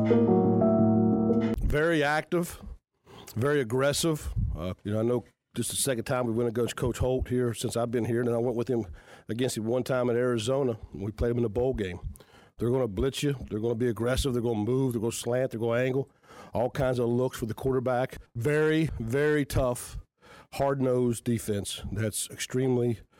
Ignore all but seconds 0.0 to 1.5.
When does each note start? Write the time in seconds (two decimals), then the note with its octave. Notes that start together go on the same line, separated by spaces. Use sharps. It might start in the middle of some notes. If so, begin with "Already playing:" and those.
Already playing: A2 D#5
0.10 A#3
0.27 F#3
0.44 A2
0.61 A2 E5
0.78 A2
0.95 F#3
1.13 A2
1.29 A#3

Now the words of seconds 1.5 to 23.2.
Very active, very aggressive. Uh, you know, I know this is the second time we went against Coach Holt here since I've been here, and I went with him against him one time in Arizona. We played him in the bowl game. They're going to blitz you. They're going to be aggressive. They're going to move. They're going to slant. They're going to angle. All kinds of looks for the quarterback. Very, very tough, hard nosed defense that's extremely